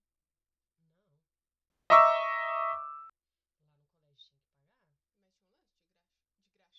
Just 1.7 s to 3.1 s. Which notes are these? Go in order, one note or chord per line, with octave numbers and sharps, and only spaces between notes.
D#5 E5 A#5 C#6 D6 E6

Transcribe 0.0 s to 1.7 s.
Não.